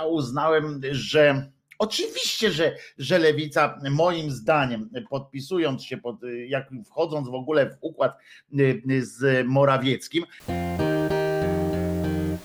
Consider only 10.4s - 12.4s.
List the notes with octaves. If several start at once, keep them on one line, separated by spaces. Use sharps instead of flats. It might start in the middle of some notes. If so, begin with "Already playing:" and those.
F2 C4 F4
D#3 D#4 G4
D#3 D#4 G4
F2
F2
D#3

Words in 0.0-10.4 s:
uznałem, że Oczywiście, że, że lewica, moim zdaniem, podpisując się, pod, jak wchodząc w ogóle w układ y, z Morawieckim,